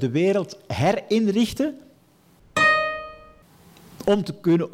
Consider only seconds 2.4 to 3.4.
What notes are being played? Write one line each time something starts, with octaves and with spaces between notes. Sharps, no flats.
D#5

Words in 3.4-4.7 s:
om te kunnen